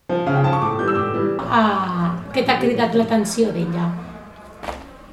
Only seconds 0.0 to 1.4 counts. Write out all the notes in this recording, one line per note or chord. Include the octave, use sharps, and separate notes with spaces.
F3
C#3 F5
G5
F3 A5
C#6
A2 D6
E3 G3 G6
E6
A2 D6
E3 G3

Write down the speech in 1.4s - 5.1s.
eh, què t'ha cridat l'atenció d'ella?